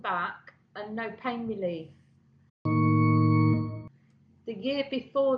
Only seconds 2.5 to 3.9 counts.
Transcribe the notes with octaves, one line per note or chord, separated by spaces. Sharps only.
A2 D#3 A#3 D#4 C#6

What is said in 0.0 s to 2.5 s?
back and no pain relief.